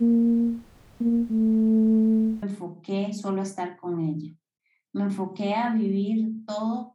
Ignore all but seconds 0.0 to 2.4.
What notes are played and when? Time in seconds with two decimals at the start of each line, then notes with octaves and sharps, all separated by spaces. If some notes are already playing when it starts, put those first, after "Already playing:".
Already playing: A#3
1.00 A#3
1.30 A3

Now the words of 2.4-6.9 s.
enfoqué solo a estar con ella. Me enfoqué a vivir todo